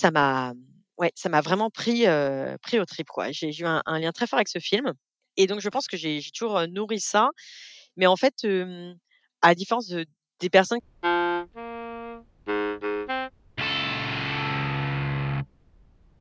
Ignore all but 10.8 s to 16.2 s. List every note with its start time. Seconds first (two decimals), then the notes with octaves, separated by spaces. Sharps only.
11.04 F3
11.56 A#3
12.47 G#2
12.82 G#2
13.09 C4
13.58 C#2 A4